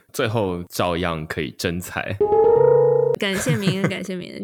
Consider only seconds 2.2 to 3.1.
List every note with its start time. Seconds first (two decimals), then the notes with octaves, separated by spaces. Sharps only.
2.21 G#4
2.32 A4
2.44 A#4
2.56 C#3 B4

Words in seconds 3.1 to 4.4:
感谢明恩，感谢明恩。